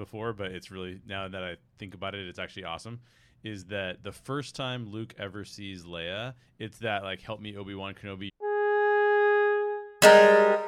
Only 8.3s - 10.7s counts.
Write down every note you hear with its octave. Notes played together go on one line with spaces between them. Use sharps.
G#4
G3 G#3 A#4